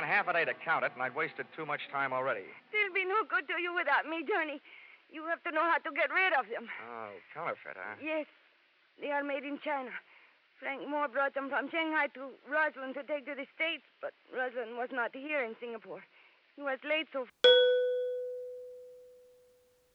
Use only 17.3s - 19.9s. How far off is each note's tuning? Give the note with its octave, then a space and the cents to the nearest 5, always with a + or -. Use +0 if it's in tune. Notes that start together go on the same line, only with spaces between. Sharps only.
B4 +15